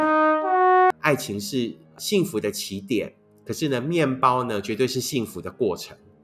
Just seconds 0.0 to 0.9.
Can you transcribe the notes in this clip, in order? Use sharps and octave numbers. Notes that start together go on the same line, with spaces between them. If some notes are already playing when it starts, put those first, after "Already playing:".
Already playing: D#4
F#4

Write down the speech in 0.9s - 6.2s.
爱情是幸福的起点，可是呢，面包呢，绝对是幸福的过程。